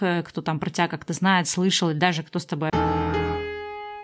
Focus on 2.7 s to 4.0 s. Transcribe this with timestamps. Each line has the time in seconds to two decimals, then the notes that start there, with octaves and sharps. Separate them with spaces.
2.73 E1 E2 D#3 A4
3.14 G#4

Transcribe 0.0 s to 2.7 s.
э, кто там про тебя как-то знает, слышал, и даже кто с тобой